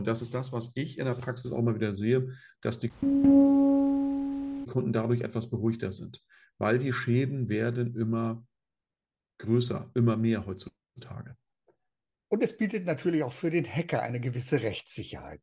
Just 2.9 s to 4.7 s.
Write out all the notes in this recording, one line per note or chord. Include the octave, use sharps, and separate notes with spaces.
C#4
C#4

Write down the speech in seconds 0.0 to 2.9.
Und das ist das, was ich in der Praxis auch mal wieder sehe, dass die